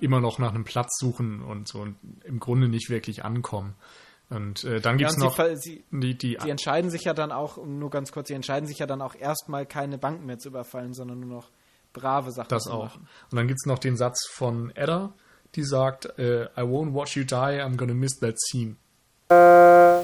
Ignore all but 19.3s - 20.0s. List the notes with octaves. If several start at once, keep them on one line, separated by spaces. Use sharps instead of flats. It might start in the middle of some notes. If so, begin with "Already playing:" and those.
Already playing: F3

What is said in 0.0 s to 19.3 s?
immer noch nach einem Platz suchen und so und im Grunde nicht wirklich ankommen. Und äh, dann gibt es ja, noch sie, die, die, die entscheiden sich ja dann auch, nur ganz kurz, sie entscheiden sich ja dann auch erstmal keine Banken mehr zu überfallen, sondern nur noch brave Sachen das zu auch. machen. Und dann gibt es noch den Satz von Edda, die sagt, äh, I won't watch you die, I'm gonna miss that scene.